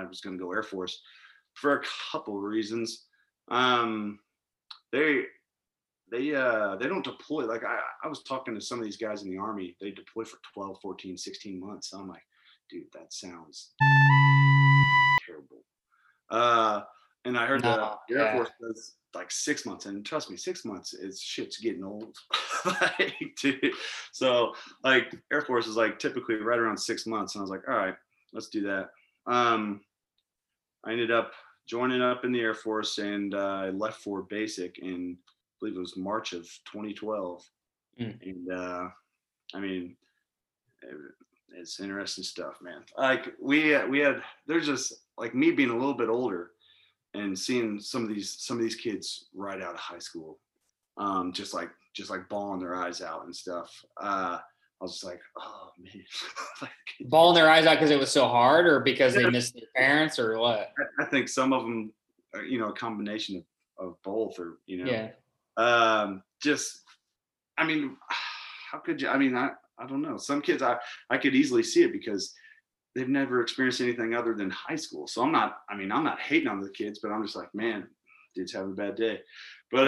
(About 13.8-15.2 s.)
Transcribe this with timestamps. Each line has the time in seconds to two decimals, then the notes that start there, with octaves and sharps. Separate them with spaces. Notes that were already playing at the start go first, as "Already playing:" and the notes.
Already playing: C#3 A5
14.10 B5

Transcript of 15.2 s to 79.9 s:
terrible uh and I heard no, the Air. Force does like six months, and trust me, six months is shit's getting old. like, dude. So like Air Force is like typically right around six months, and I was like, all right, let's do that. Um, I ended up joining up in the Air Force, and uh, I left for basic in I believe it was March of 2012, mm. and uh, I mean. It, it's interesting stuff, man. Like we we had there's just like me being a little bit older and seeing some of these some of these kids right out of high school, um, just like just like bawling their eyes out and stuff. Uh, I was just like, oh man, bawling their eyes out because it was so hard, or because they missed their parents, or what? I, I think some of them, are, you know, a combination of, of both, or you know, yeah. Um, just, I mean, how could you? I mean, I I don't know. Some kids, I I could easily see it because they've never experienced anything other than high school. So I'm not, I mean, I'm not hating on the kids, but I'm just like, man, dude's having a bad day. But